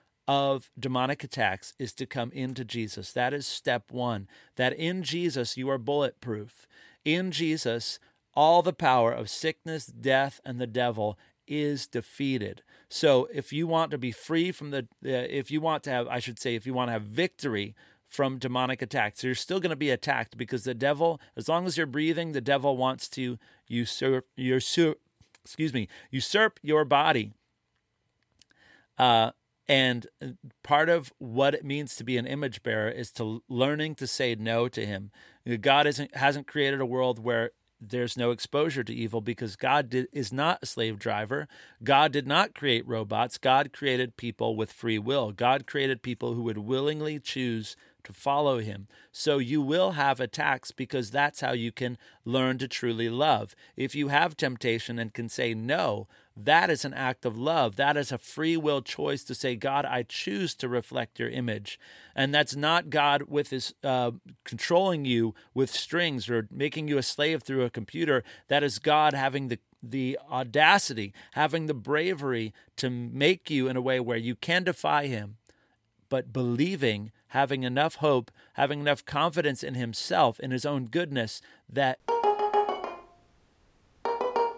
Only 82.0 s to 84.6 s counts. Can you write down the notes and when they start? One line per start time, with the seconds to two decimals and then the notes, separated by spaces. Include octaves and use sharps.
82.08 A#4
82.23 G#4
82.39 G#4
82.54 G#4
82.69 F#4
82.84 F4
84.05 A#4
84.21 B4
84.36 A#4